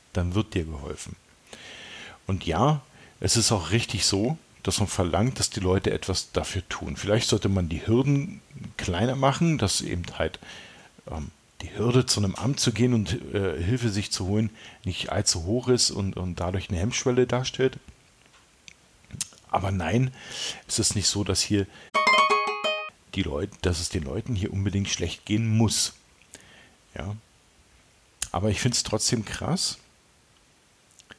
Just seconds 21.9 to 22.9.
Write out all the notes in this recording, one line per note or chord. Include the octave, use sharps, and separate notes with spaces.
D#5 C#6
C6
D#5
C#6
G#4 C#6
G#4
D#5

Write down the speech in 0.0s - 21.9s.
dann wird dir geholfen. Und ja, es ist auch richtig so, dass man verlangt, dass die Leute etwas dafür tun. Vielleicht sollte man die Hürden kleiner machen, dass eben halt ähm, die Hürde zu einem Amt zu gehen und äh, Hilfe sich zu holen nicht allzu hoch ist und, und dadurch eine Hemmschwelle darstellt. Aber nein, es ist nicht so, dass hier